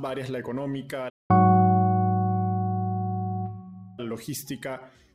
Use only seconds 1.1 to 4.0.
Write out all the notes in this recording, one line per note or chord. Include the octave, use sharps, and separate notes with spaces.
G#2 F#3 F#5 C#6